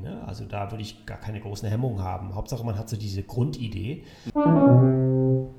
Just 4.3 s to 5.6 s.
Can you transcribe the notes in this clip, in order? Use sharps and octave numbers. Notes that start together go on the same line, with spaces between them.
D4
E3
C#4
B2
C3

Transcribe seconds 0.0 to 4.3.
Ne? Also da würde ich gar keine großen Hemmungen haben. Hauptsache, man hat so diese Grundidee.